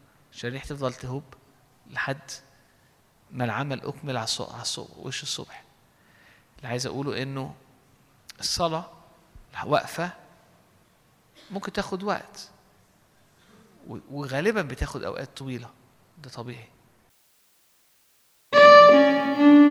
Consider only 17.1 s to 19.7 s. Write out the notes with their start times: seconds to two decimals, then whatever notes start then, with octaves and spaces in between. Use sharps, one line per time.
18.54 D5
18.93 C#4
19.37 D4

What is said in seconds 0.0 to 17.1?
عشان الريح تفضل تهب لحد ما العمل أكمل على الصبح وش الصبح. اللي عايز أقوله إنه الصلاة واقفه ممكن تاخد وقت وغالبا بتاخد أوقات طويلة. ده طبيعي.